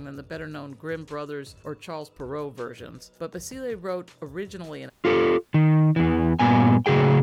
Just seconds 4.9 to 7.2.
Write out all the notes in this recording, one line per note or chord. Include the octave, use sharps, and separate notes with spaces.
F4 G4 A4
D#3
E2 E3
G2 A#2 B3 G#5
A2 C#3 F#4 G#4 G5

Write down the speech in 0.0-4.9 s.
than the better known Grimm brothers or Charles Perrault versions, but Basile wrote originally in